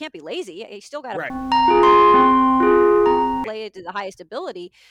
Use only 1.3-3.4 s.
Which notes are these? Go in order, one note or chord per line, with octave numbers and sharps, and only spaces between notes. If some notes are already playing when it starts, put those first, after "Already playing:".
Already playing: C4
A#5
F4 G#4
C6
C4
F4 G#4
C4 A#5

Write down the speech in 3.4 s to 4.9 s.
play it to the highest ability